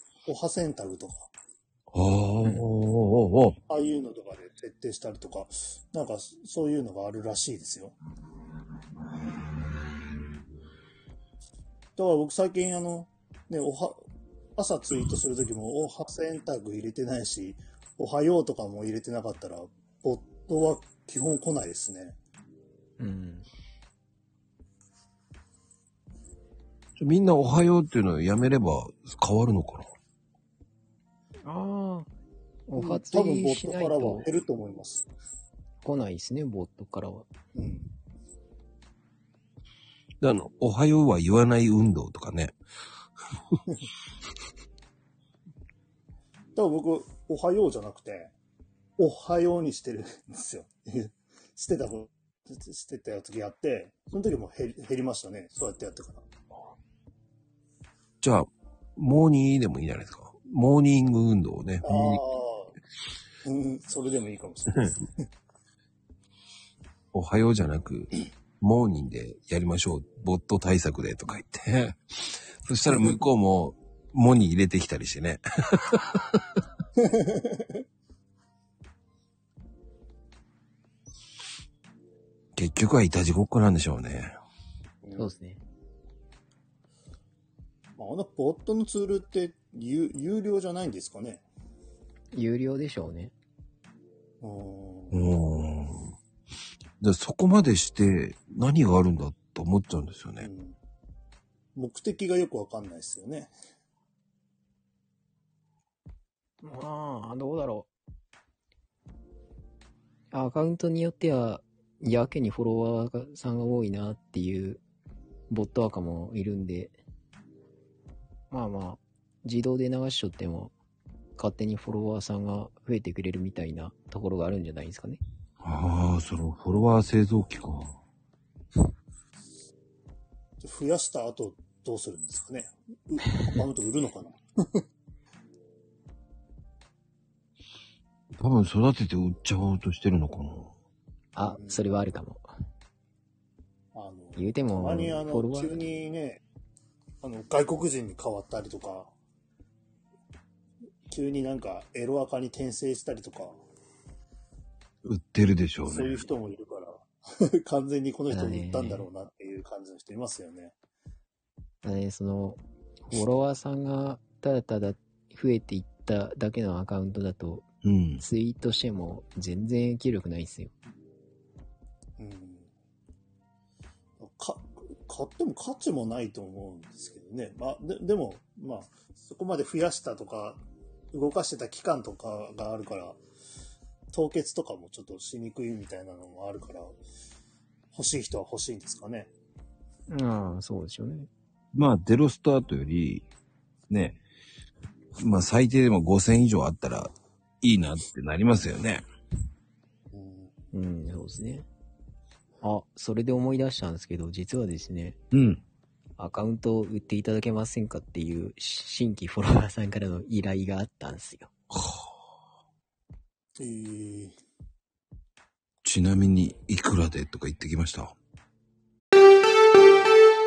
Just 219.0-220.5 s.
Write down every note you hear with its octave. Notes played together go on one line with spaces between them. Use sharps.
G4
A4
G4
A4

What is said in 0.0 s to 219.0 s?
おは線タグとか、ああ、おーおーおーああいうのとかで設定したりとか、なんかそういうのがあるらしいですよ。だから僕最近あの、ね、おは、朝ツイートするときも、おは選択入れてないし、おはようとかも入れてなかったら、ボットは基本来ないですね。うん。みんなおはようっていうのをやめれば変わるのかな？ああ、お多初分ボットからはと減ると思います。来ないですね、ボットからは。うん。であの、おはようは言わない運動とかね。だから僕、おはようじゃなくて、おはようにしてるんですよ。してた方、してた時やって、その時も減り減りましたね。そうやってやってから。じゃあ、モーニーでもいいじゃないですか。モーニング運動をね。ああ、うん、それでもいいかもしれないです。おはようじゃなく、モーニンでやりましょう。ボット対策でとか言って。そしたら向こうも、モに入れてきたりしてね。結局はいたじごっこなんでしょうね。そうですね。まあ、あのボットのツールって有有料じゃないんですかね。有料でしょうね。うん。でそこまでして何があるんだと思っちゃうんですよね。うん目的がよくわかんないですよね。まあ、どうだろう。アカウントによっては、やけにフォロワーがさんが多いなっていうボットアカもいるんで、まあまあ、自動で流しとっても、勝手にフォロワーさんが増えてくれるみたいなところがあるんじゃないですかね。ああ、そのフォロワー製造機か。増やした後どうするんですかね？うアカウント売るのかな？多分育てて売っちゃおうとしてるのかな。あ、それはあるかも。あの、言うても、たまにあの、急にね、あの、外国人に変わったりとか、急になんかエロアカに転生したりとか、売ってるでしょうそういうね。人もいるから、 完全にこの人に売ったんだろうなっていう感じの人いますよね。だね、その、フォロワーさんがただただ増えていっただけのアカウントだと、うん。ツイートしても全然影響力ないっすよ。うん。か、買っても価値もないと思うんですけどね。まあ、で、でも、まあ、そこまで増やしたとか、動かしてた期間とかがあるから、凍結とかもちょっとしにくいみたいなのもあるから、欲しい人は欲しいんですかね。ああ、そうでしょうね。まあ、デロスタートより、ね、まあ最低でも5000以上あったら いいなってなりますよね。うん。うん、そうですね。あ、それで思い出したんですけど、実はですね、うん。アカウントを売っていただけませんかっていう新規フォロワーさんからの依頼があったんですよ。えー、ちなみに、いくらでとか言ってきました？